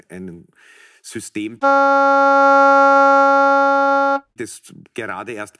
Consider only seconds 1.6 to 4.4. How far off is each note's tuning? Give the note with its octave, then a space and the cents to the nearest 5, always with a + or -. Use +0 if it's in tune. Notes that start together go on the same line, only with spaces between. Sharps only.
C#4 -5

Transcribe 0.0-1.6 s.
ein System,